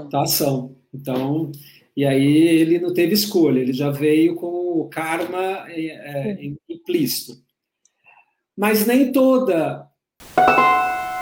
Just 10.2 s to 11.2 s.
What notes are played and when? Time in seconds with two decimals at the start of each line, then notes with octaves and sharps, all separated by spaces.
10.38 F#5
10.48 E6
10.58 C6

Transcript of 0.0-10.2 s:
Mutação. Então, e aí ele não teve escolha, ele já veio com o karma é, é implícito. Mas nem toda